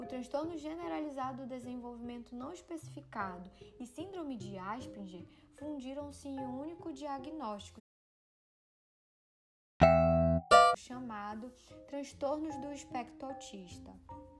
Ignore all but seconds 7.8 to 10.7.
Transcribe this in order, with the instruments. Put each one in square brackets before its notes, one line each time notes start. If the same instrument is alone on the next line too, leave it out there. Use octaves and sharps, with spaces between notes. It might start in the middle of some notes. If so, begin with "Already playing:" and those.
[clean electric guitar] E2 E5 [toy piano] F#5 G5
[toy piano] B4 D#5 F5 [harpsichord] D5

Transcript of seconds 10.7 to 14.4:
chamado transtornos do espectro autista.